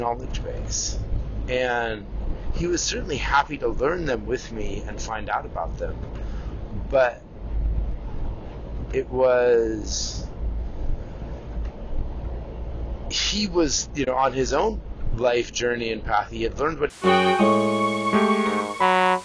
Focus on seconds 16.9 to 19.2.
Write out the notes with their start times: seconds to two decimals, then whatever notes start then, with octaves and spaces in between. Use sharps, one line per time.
17.04 F#2 F#4 G#4 G5
17.39 A2 G#3 C#6 D#6
18.13 G#3 A3 G4
18.46 G#2 A#4
18.80 F#3 B5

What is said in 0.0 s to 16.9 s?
knowledge base. And he was certainly happy to learn them with me and find out about them. But it was he was, you know, on his own life journey and path. He had learned what